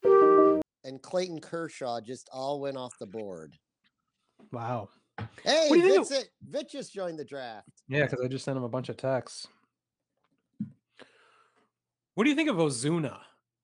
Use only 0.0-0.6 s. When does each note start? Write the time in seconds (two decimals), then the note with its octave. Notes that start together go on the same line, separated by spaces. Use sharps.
0.04 G4 A#4
0.21 D#4
0.38 D#4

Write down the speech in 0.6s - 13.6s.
and Clayton Kershaw just all went off the board. Wow. Hey, What do you think of- Vincent, Vic just joined the draft. Yeah, because I just sent him a bunch of texts. What do you think of Ozuna?